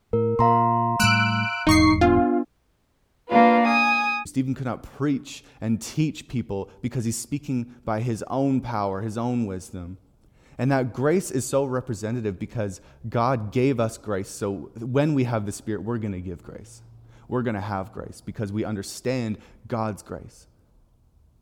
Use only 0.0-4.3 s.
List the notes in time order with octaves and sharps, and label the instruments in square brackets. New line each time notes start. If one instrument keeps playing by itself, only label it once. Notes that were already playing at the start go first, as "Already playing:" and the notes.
[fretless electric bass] A2 [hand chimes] A#4
[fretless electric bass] A#2 [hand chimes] F5 A#5 C6
[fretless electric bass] A2 G3 A3 [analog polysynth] E6 F#6 D7
[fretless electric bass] D#1 E2 G#2 [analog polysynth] D#4 C#6 C7
[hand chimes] B3 D4 [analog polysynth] F4
[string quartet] A#3 D4 F4 B4
G#5 D#6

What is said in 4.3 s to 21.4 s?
Stephen could not preach and teach people because he's speaking by his own power, his own wisdom. And that grace is so representative because God gave us grace. So when we have the Spirit, we're going to give grace. We're going to have grace because we understand God's grace.